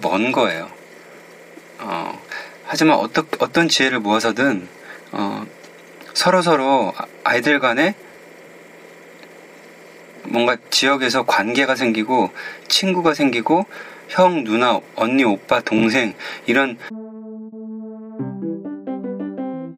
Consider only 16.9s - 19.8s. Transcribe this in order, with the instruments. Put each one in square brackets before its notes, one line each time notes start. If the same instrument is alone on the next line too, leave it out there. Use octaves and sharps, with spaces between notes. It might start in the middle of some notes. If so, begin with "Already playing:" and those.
Already playing: [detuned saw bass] A3
A3
[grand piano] C3 [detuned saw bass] G3
[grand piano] E3
D4
C4
B3
D4
C4
[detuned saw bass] E3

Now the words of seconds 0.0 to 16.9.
먼 거예요. 어, 하지만 어떤 어떤 지혜를 모아서든 어, 서로 서로 아이들 간에 뭔가 지역에서 관계가 생기고 친구가 생기고 형, 누나, 언니, 오빠, 동생 이런